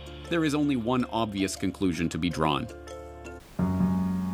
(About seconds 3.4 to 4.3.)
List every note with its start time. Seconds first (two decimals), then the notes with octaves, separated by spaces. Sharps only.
3.59 F#2
3.80 F#2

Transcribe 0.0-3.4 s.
there is only one obvious conclusion to be drawn.